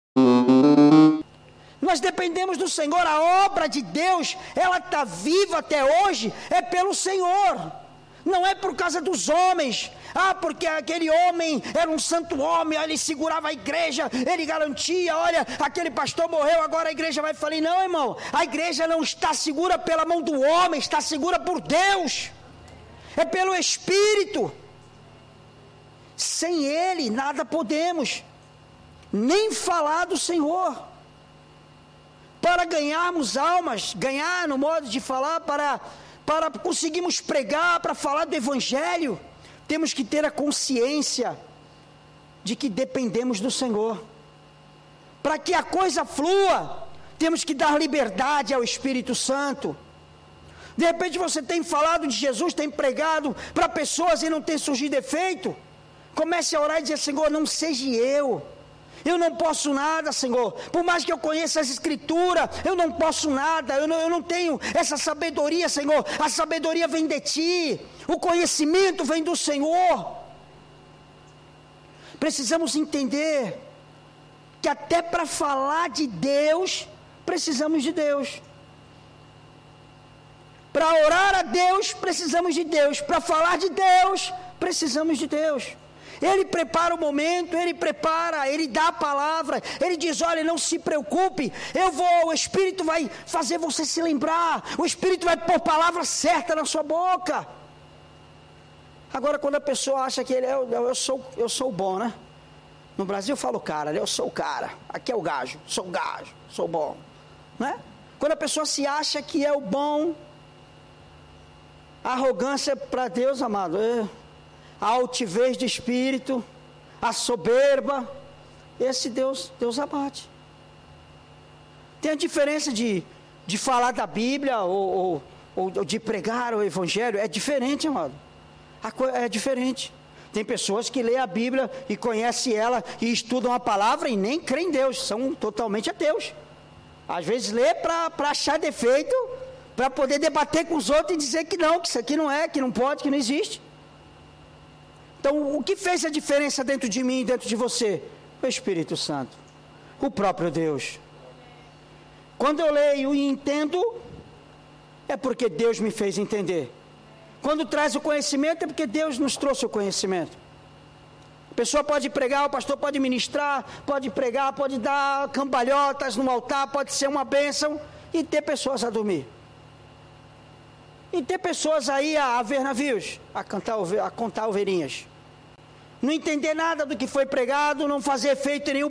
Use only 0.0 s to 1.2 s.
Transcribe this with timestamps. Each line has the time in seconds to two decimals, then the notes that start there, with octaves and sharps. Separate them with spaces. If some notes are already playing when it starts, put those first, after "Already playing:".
0.16 C3
0.25 B2
0.48 C3
0.62 D3
0.77 D3
0.91 D#3